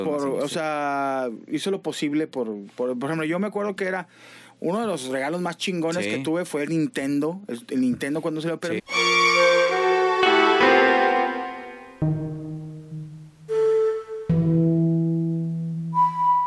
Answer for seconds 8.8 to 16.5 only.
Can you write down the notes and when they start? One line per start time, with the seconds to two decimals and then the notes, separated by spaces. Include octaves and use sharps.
8.91 F3 A#4 C#6 D6
9.35 C5
9.70 F#4 A4
10.23 A3 E4 F#4 G4
10.61 B3 C4 F4 A#4
12.02 D#3
13.49 A4
14.30 E3
15.94 B5